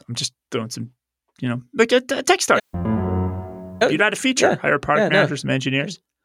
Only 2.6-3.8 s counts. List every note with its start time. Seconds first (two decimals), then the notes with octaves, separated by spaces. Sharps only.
2.74 F2
2.85 A2
2.96 F#2